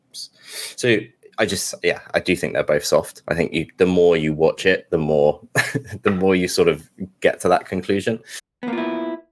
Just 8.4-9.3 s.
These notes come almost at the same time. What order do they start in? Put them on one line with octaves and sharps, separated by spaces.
B3 A#3 F4 E4